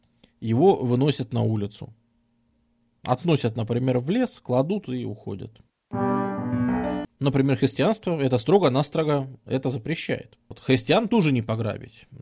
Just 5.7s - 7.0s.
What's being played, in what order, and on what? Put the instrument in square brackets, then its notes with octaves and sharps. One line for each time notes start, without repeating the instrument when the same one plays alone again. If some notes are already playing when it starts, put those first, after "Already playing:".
[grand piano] B2 [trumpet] G3
[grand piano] D4
D4
B2
B2
B1
D4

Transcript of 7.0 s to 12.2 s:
Например, христианство это строго-настрого это запрещает. Вот христиан тоже не пограбить.